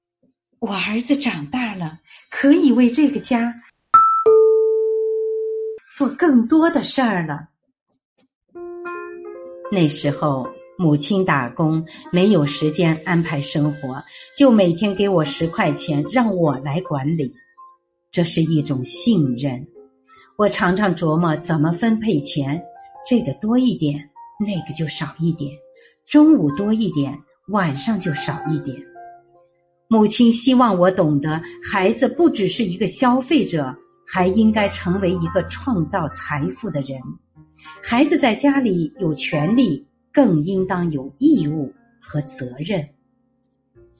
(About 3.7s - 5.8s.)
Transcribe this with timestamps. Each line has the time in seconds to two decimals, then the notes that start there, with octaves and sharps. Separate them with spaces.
3.94 E6
4.26 A4